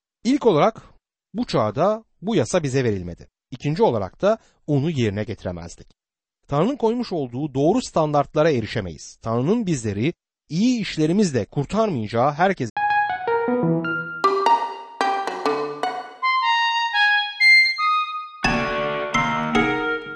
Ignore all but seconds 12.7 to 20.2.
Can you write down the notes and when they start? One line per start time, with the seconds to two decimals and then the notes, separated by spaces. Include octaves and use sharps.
12.77 G#5
12.90 G#5
13.10 F#5
13.27 A#4
13.48 B3
13.63 E3
13.85 F6
14.24 G4
14.46 A#5
15.01 G4
15.27 F#3
15.46 D3
15.83 F#5
16.22 C6
16.42 A#5
16.93 G#5
17.40 C7
17.78 D#6
18.45 F#4 A4 D5 G#5 A5
19.14 D#3 A#3 C6 E6
19.55 D#4 G#4 A#4 F#5 C#7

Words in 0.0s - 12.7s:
İlk olarak bu çağda bu yasa bize verilmedi. İkinci olarak da onu yerine getiremezdik. Tanrı'nın koymuş olduğu doğru standartlara erişemeyiz. Tanrı'nın bizleri iyi işlerimizle kurtarmayacağı herkes